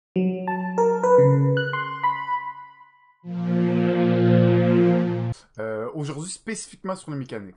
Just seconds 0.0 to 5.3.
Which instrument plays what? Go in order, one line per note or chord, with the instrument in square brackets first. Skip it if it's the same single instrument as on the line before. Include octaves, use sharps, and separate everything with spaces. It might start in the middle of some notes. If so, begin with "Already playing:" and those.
[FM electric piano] F#3
A5
A#4
B4
C#3
F#6
C6
B5
[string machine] A#2 F3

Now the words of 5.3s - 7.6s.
euh, aujourd'hui spécifiquement sur les mécaniques.